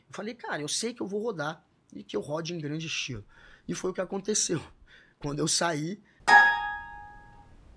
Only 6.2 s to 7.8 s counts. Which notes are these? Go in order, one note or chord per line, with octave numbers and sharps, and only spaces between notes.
G#5 A#5 D#6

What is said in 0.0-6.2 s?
Eu falei, cara, eu sei que eu vou rodar e que eu rode em grande estilo. E foi o que aconteceu. Quando eu saí,